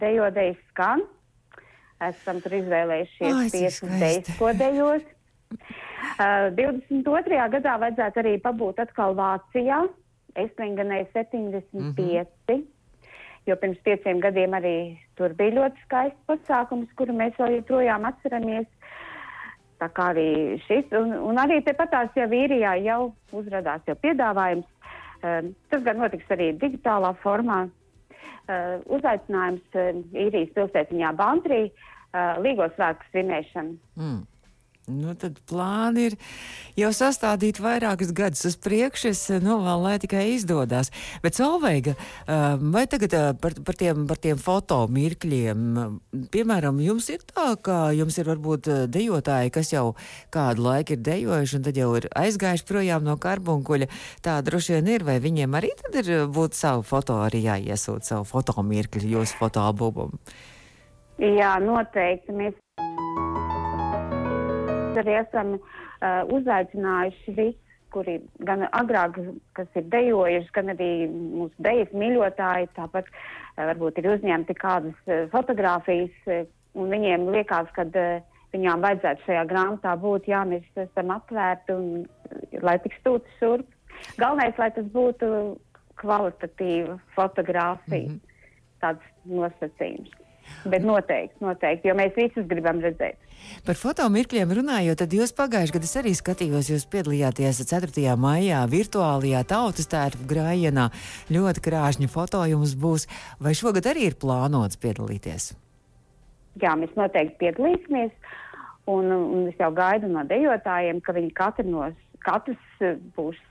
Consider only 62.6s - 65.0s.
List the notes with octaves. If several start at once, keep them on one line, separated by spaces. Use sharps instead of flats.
E3 G#5
E3 B5
E2 C#6
E2 B5
A5
E2
A5
E2
G#5
E2 D#5
B2 C#5
B4
A3 C#5
A3 C#5
B2 D#5